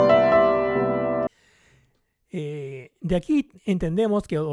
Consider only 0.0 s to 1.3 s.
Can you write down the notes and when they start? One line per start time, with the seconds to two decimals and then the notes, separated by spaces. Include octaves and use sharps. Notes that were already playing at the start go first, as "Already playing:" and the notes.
Already playing: C2 C3 G3 B3 D5 C6
0.09 E5
0.32 C2 E5
0.75 C3 G3 B3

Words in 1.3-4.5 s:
Eh, de aquí entendemos que